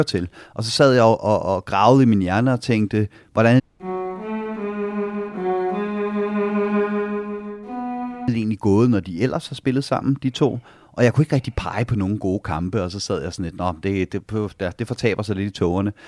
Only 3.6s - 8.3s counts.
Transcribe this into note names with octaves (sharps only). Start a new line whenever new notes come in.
F#3
A3
G#3
F#3
G#3
B3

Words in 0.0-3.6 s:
til. Og så sad jeg og, og, og gravede i min hjerne og tænkte, hvordan er